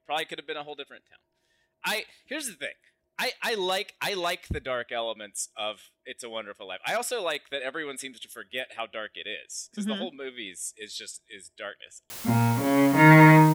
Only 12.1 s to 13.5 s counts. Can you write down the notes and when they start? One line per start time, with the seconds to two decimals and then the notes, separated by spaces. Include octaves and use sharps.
12.26 A#2
12.61 C#3
12.96 D#3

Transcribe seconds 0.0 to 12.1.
Probably could have been a whole different town. I here's the thing. I, I like I like the dark elements of It's a Wonderful Life. I also like that everyone seems to forget how dark it is because the whole movie is, is just is darkness.